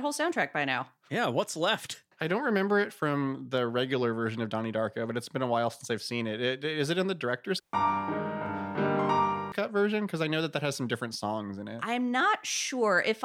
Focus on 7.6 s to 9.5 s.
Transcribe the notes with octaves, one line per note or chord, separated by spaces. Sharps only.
G2 A#5 D6
D#3 G#3
G2
D3 G3 A#3 D#4
C6
G2 A#5 D6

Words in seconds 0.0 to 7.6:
whole soundtrack by now. Yeah, what's left? I don't remember it from the regular version of Donnie Darko, but it's been a while since I've seen it. it is it in the director's